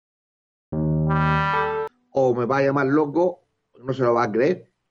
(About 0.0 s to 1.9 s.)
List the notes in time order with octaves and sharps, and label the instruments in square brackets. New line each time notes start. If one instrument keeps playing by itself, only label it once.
[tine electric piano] D#2
[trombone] G3
[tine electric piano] A4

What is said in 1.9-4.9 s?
o me va a llamar loco, no se lo va a creer.